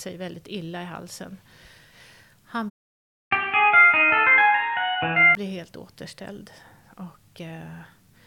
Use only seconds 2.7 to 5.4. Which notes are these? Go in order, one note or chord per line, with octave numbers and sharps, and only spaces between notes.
G4
G#4
F5
D#4
A4
C5
G#5
A#5
F#5
E3
F5